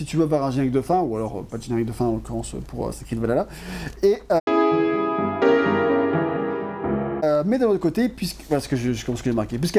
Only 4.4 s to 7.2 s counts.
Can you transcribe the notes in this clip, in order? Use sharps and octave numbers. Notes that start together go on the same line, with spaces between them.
C#4 E4 G#4
E3
G3
G2
C#4 G4 A#4
G2
C#4
E3
G3
G3
C#2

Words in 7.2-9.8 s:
mais d'un autre côté, puisque, parce que je, je commence ce que j'ai marqué, puisqu'il